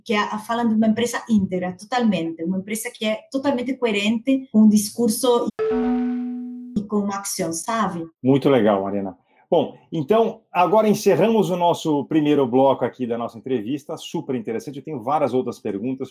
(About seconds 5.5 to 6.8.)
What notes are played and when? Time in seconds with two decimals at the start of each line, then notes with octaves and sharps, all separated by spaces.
5.59 A4
5.71 B3
5.82 B3